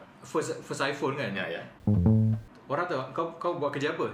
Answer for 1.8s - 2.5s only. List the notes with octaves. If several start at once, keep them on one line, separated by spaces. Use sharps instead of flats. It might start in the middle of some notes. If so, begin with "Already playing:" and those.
G#2
F2
A2